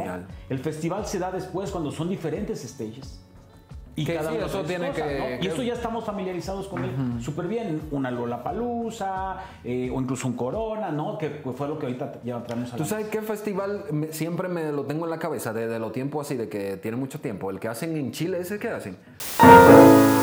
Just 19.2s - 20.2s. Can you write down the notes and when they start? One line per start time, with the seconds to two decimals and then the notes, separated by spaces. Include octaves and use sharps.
19.40 F2 A#4 A#5
19.66 A2 C#3 G#4 B4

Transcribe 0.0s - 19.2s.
Lineal. El festival se da después cuando son diferentes stages. Y Que cada sí, uno eso hace tiene cosas, que- ¿no? que- Y eso ya estamos familiarizados con él súper bien. Una Lollapalooza, eh, o incluso un Corona, ¿no? Que fue lo que ahorita ya traemos a ¿Tú sabes qué festival me- siempre me lo tengo en la cabeza desde los tiempos así de que tiene mucho tiempo? El que hacen en Chile, ¿ese que hacen?